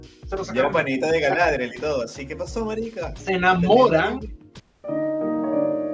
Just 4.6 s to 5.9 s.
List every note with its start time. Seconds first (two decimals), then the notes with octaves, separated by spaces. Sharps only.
4.84 D5
4.88 D3 D#4 D#5
5.20 G3 A#3 D#4 D#5
5.44 C#5
5.52 D3 D4 D5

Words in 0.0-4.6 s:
se lo sacaron. panita de Galadriel y todo, así que pasó, marica. Se enamoran.